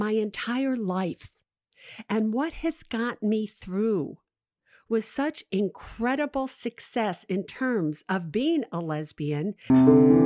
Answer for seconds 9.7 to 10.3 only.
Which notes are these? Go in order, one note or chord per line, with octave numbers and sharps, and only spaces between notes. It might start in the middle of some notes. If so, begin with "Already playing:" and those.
Already playing: C3
D3
E3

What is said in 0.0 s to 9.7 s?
my entire life. And what has gotten me through was such incredible success in terms of being a lesbian